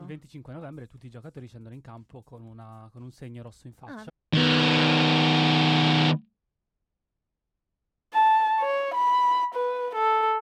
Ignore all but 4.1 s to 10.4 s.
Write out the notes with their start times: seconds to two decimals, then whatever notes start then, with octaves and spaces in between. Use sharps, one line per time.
4.34 D#3 B3
8.14 A5
8.60 C#5
8.95 B5
9.55 B4
9.95 A4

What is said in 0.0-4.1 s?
Il 25 novembre tutti i giocatori scendono in campo con, una, con un segno rosso in faccia.